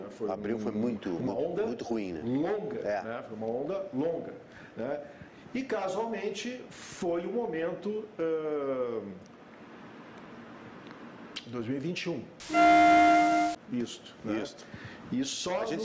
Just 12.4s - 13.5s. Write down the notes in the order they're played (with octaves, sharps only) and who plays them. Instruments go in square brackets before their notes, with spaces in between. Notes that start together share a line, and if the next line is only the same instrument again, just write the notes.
[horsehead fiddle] D#4 F5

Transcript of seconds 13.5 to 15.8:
isto. Né? Isto. E só a gente no...